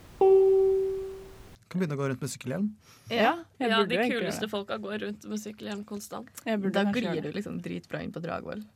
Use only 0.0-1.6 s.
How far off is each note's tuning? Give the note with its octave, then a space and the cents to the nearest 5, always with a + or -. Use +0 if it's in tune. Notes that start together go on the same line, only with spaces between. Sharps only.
G4 -35